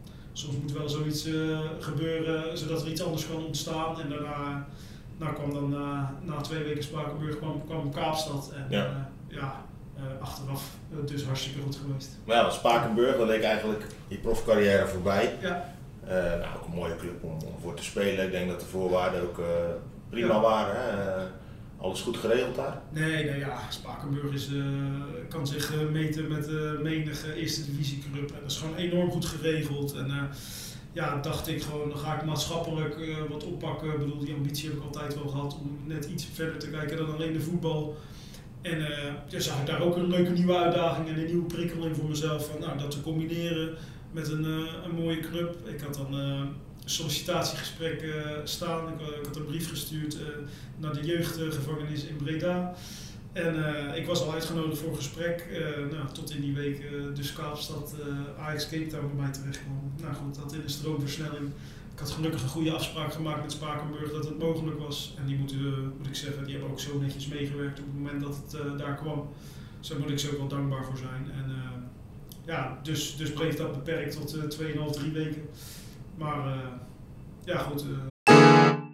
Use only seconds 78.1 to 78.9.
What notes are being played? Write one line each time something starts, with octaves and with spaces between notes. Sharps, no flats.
D3 E3 A#3 G#4 G#5 E7